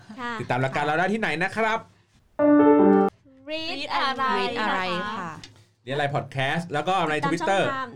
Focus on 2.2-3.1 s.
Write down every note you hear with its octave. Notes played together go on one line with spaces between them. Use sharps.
D4
A4
G3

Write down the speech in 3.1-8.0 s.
read read อะไร read อะไร ค่ะ read อะไรพอดแคสต์แล้วก็ในทวิตเตอร์